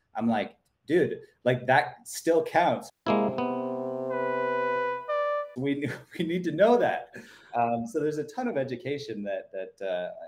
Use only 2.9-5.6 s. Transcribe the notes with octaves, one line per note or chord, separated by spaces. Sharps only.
C3 G#3 A#3 E4
B3
B4
D5